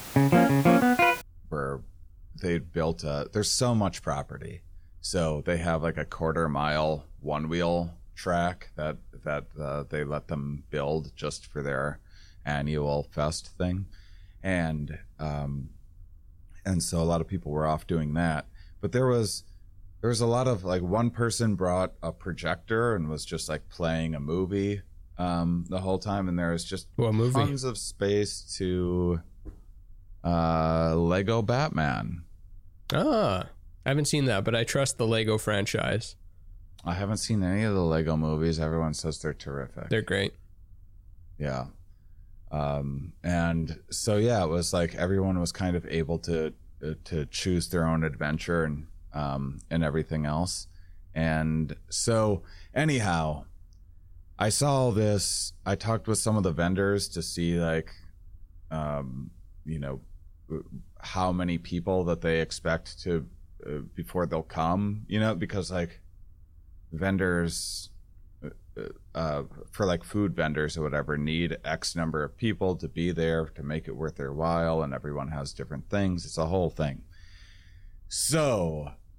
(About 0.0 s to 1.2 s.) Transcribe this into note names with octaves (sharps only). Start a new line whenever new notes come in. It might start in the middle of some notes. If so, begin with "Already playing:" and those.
C#3
F3 A#3 C#4
C#3
F3 A#3 C#4
B3
F4 B4